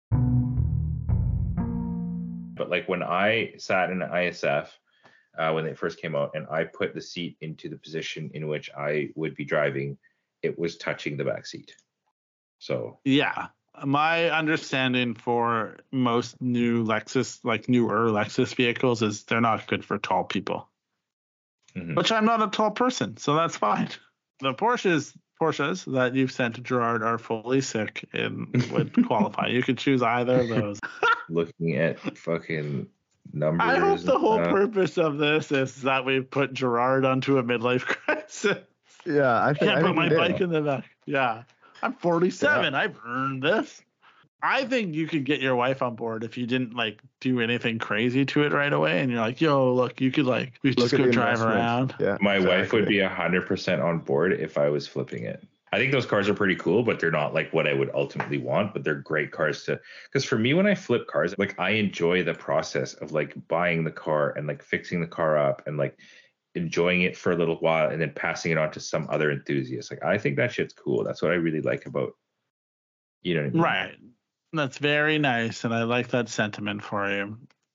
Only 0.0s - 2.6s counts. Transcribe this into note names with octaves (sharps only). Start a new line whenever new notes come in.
C2 B2 D3 B3
D#1
F1 A#1
F3 A#3